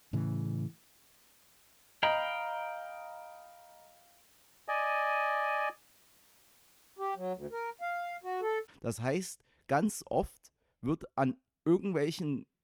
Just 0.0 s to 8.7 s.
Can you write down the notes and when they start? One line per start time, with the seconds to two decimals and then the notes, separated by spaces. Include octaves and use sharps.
0.13 A2 C#3 E3
2.03 D#5 F5 G5 A#5 B5
4.68 D5 D#5 G#5
6.98 G4
7.16 F#3
7.33 D2
7.52 A#4
7.81 F5
8.24 F#4
8.42 A4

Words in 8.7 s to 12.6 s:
Das heißt, ganz oft wird an irgendwelchen